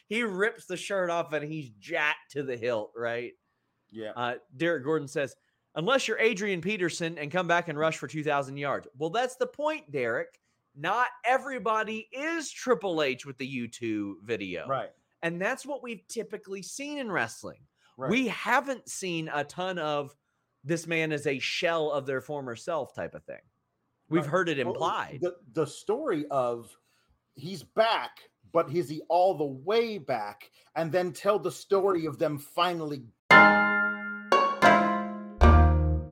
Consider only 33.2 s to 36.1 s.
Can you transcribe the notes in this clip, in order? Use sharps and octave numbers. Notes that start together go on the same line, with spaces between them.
G#3 D#4 F6 A6 C7
C#5
G#3 E4 F4 C5 F5
D#2 F3 A#3